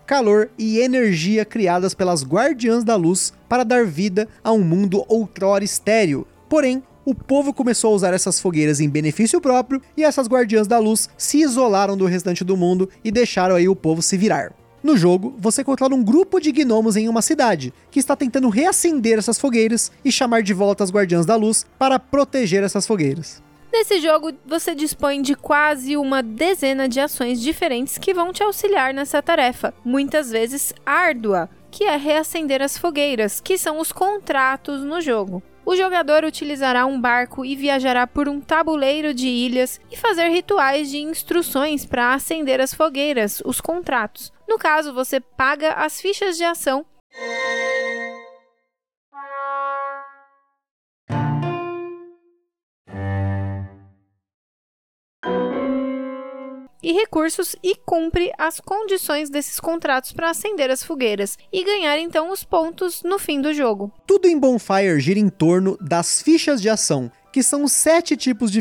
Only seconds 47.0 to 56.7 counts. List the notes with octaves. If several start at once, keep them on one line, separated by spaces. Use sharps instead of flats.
A#3 C5 A#6 C7
C#4
A#2 D3
F4
G2
F#3 B3 D#4 B5 G6
C4 C#4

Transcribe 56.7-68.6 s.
e recursos e cumpre as condições desses contratos para acender as fogueiras e ganhar então os pontos no fim do jogo. Tudo em Bonfire gira em torno das fichas de ação, que são sete tipos de